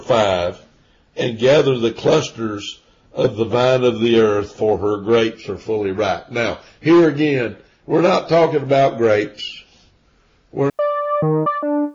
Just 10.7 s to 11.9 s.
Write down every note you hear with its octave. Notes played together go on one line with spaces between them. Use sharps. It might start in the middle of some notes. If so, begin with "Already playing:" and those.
D5
D#3
D5
D4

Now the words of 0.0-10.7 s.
five and gather the clusters of the vine of the earth for her grapes are fully ripe. Now, here again, we're not talking about grapes. We're